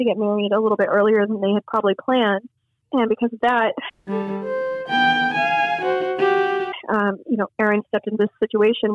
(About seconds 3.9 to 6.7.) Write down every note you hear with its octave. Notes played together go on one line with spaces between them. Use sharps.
G3 A4
C5
B3 G5
F5 G#5
F#4 C5
F#4 G4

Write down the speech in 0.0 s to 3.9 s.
to get married a little bit earlier than they had probably planned. And because of that,